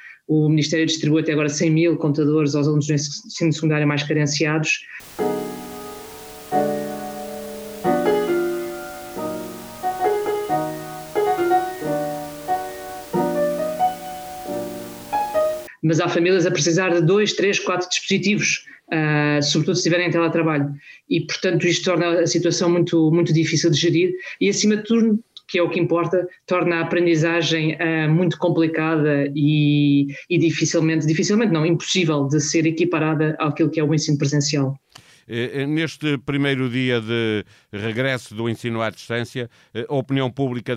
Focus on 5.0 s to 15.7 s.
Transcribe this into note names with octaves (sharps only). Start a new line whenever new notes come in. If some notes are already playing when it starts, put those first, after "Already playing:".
D3 F#3 B3 D#4 G#4
D3 G#3 D4 F#4
F3 B3 D4 F#4
G#4
F4
A#2 F#3 A#3 D#4
F#4
F#4
G#4
G#4
D#3 A#3 D#4 F#4
G#4
F#4
F4
F#4
D#3 A#3 D4
F#4
F3 B3 D4 A#4
D5
D#5
F#5
A#2 F#3 D4
G#5
D#5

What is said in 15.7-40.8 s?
mas há famílias a precisar de dois, três, quatro dispositivos, uh, sobretudo se estiverem em teletrabalho. E, portanto, isto torna a situação muito, muito difícil de gerir e, acima de tudo, que é o que importa, torna a aprendizagem uh, muito complicada e, e dificilmente, dificilmente não, impossível de ser equiparada àquilo que é o ensino presencial. Eh, eh, neste primeiro dia de regresso do ensino à distância, eh, a opinião pública